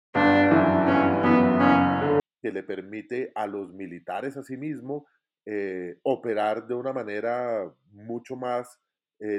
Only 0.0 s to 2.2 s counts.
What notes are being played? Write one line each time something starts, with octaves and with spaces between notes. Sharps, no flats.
G1 D4
F#2 E3
G1 C#4
F#2 E3 B3
F#1 C#4
D3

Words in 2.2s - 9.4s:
que le permite a los militares asimismo eh, operar de una manera mucho más eh,